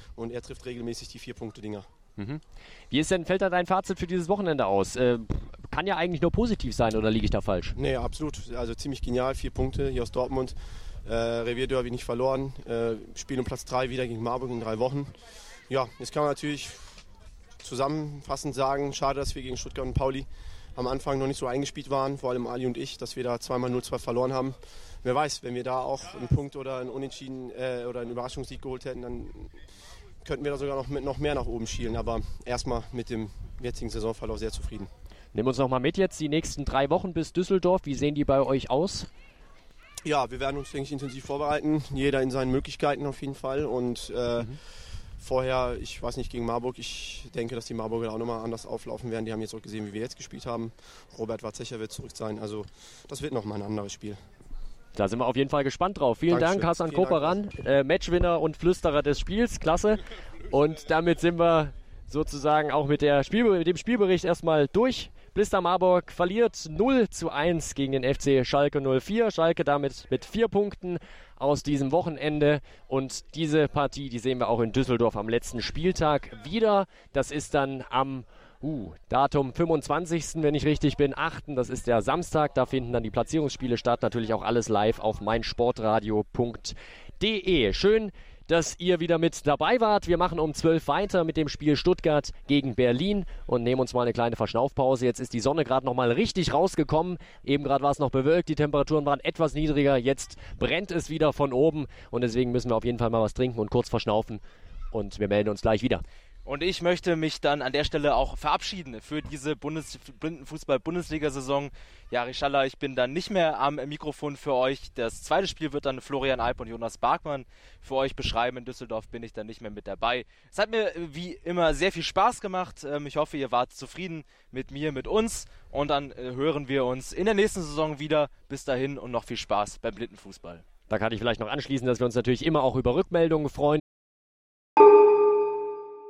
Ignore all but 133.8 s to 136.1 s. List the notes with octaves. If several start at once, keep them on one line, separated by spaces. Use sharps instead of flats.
G#4 A5